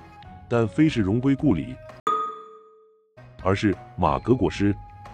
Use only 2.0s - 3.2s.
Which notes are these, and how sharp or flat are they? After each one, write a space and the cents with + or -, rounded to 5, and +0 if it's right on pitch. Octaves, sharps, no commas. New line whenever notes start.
A4 -10 D#6 +0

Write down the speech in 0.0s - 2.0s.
但非是荣归故里，